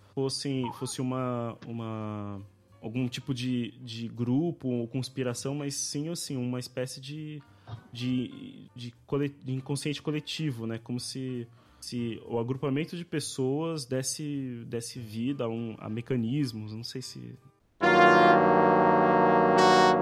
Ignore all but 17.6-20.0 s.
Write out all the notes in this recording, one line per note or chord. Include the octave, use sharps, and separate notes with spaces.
G2 D#3 F#3 A#3 F4
F#4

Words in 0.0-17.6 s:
fosse, fosse uma, uma algum tipo de, de grupo ou conspiração, mas sim, assim, uma espécie de, de, de, cole- de inconsciente coletivo, né? Como se, se o agrupamento de pessoas desse, desse vida a, um, a mecanismos, não sei se